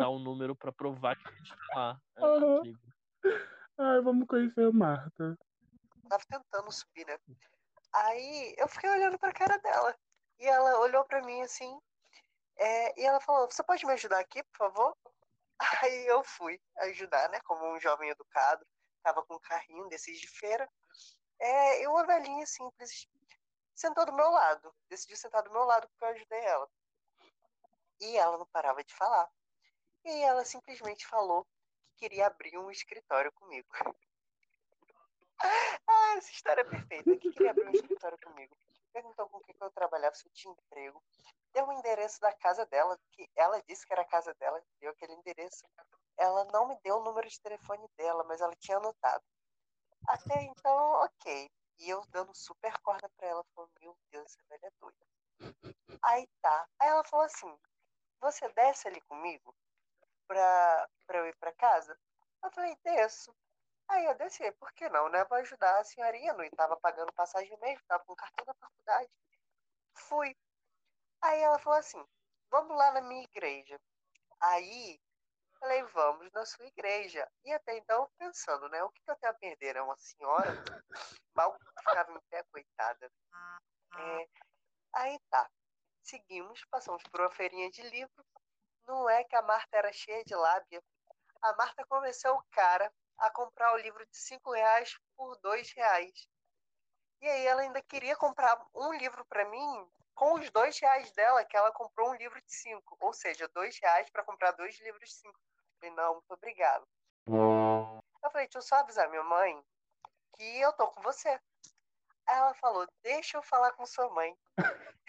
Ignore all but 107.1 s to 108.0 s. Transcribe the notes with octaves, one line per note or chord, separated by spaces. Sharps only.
A2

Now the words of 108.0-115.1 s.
Eu falei, deixa eu só avisar minha mãe que eu tô com você. Aí ela falou, deixa eu falar com sua mãe.